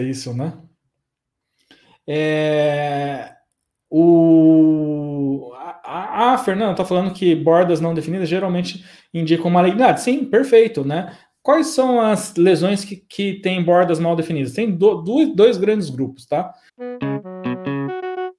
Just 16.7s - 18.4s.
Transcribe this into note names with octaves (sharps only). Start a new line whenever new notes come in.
B3
C#3 G#3
F#3
B2
C#3
F#4
F#4
F#4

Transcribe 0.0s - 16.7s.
isso, né? É, o, ah, Fernando, tá falando que bordas não definidas geralmente indicam malignidade. Sim, perfeito, né? Quais são as lesões que, que têm bordas mal definidas? Tem do, do, dois grandes grupos, tá?